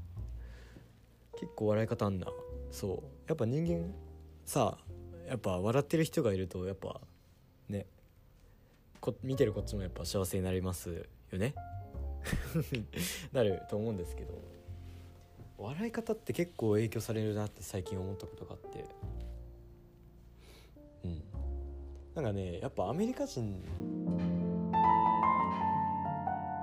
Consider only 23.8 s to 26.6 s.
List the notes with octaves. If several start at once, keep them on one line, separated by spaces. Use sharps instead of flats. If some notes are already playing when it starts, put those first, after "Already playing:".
Already playing: G#2 F3 A#3
F2
A3
E3 A5
B5
A#5
A3 B5
C6
F#2 A#5
A5
D3
D3 F5
F#5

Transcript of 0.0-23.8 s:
結構笑い方あんなそう。やっぱ人間さやっぱ笑ってる人がいるとやっぱね。こ見てるこっちもやっぱ幸せになりますよね。なると思うんですけど。笑い方って結構影響されるなって最近思ったことがあってなんかねやっぱアメリカ人